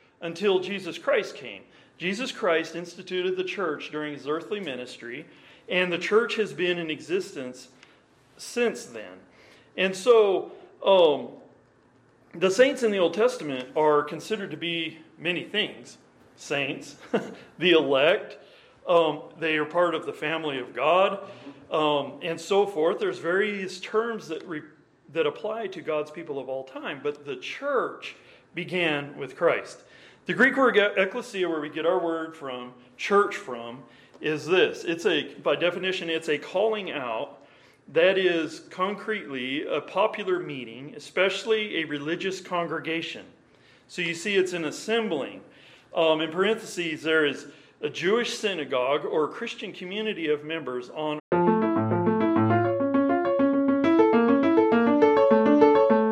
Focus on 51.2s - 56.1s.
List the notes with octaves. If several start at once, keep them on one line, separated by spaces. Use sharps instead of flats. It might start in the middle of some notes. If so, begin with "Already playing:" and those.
F3
A3
E4
A2
F3
A3
E4
A2
F4
C#5
C#4
C#4
F4
C#5
C#4
C#4
C#4
E4
A4
A#3
C#4
E4
A4
A#3
D4
A4
C#5
A3
D4
A4
C#5
A3